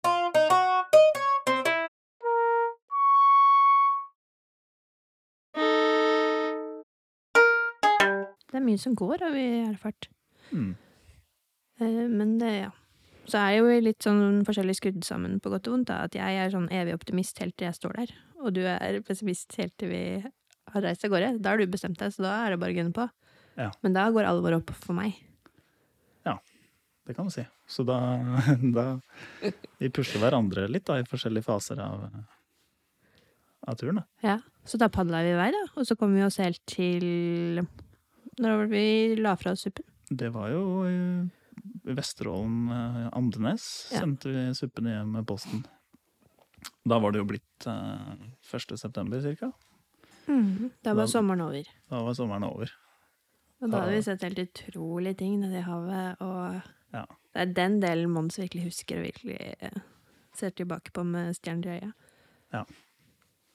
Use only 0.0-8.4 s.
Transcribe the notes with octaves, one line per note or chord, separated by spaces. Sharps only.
F4
D#4
F#4
D#5
C#5
C4
E4
A#4
C#6
D#4 A4
A#4
G#4
G3